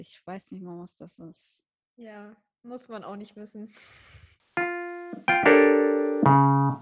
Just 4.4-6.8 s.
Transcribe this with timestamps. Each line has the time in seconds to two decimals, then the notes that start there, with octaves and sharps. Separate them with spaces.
4.57 F4
5.28 F4 G5
5.46 D4 G4 A4 A#4 C#5 D5
6.26 C#3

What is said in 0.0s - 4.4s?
ich weiß nicht mal, was das ist. Ja, muss man auch nicht wissen.